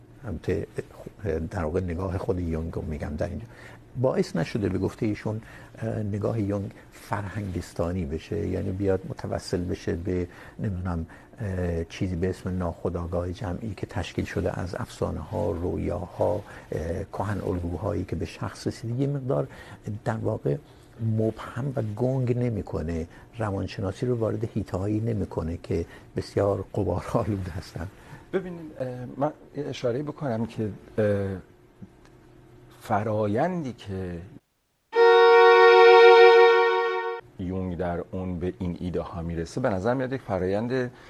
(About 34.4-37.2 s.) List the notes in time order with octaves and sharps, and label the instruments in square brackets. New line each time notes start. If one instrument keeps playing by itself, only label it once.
[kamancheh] F#4 A#4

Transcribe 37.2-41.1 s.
یونگ در اون به این ایده ها میرسه به نظر میاد یک فرایند